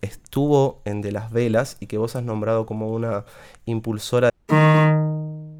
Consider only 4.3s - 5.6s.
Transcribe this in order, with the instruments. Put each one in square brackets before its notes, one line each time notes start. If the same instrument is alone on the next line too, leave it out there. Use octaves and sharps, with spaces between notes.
[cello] D#3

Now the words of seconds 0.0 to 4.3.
estuvo en De las Velas y que vos has nombrado como una impulsora